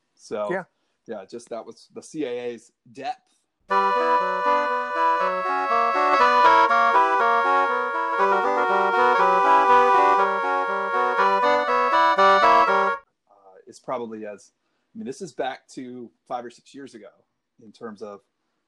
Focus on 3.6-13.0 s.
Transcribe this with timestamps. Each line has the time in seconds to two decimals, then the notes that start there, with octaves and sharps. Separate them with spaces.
3.70 G3 B4 D5
3.95 B3 E4
4.20 F#3
4.45 B3 D4
4.69 B3
4.95 E4
5.20 F#3 C#5 E5
5.45 C#4 F#4
5.70 A#3
5.94 D4 F#4
6.12 C#5
6.20 B3 B4 D5
6.44 E4 A#4 C#5
6.69 A#3 A#4 C#5
6.94 E4 G4 B4
7.19 A#3 A#4 C#5
7.44 C#4 F#4
7.69 B3
7.94 E4
8.12 A#4
8.18 G3 G4 B4
8.31 F#4 A#4
8.43 B3 D4 G4
8.56 F#4 A#4
8.69 G3
8.93 B3 F#4
9.15 C#5
9.18 F#3 G4 B4
9.44 C#4 E4
9.68 B3
9.94 D4 F#4
10.18 G3 A#4 C#5
10.43 C#4 F#4
10.68 G3
10.93 B3 F#4
11.18 G3 B4 D5
11.42 B3 D4 D5 F#5
11.58 F#5
11.67 B3 C#5 E5
11.92 E4 D5 F#5
12.17 G3 D5 F#5
12.42 A#3 E4 C#5 E5
12.67 G3 A#4 C#5
12.86 A#4